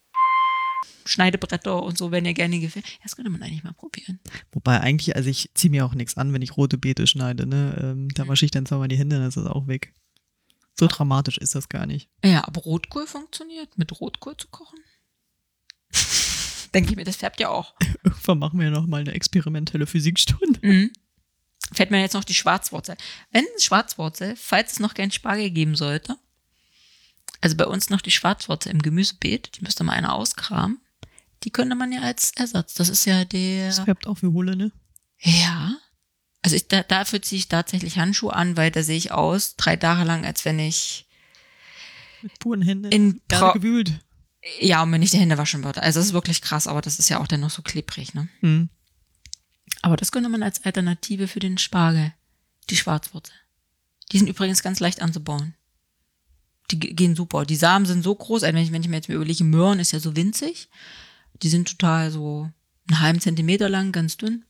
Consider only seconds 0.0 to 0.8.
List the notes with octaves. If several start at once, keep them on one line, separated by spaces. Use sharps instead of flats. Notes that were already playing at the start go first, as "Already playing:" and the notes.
C6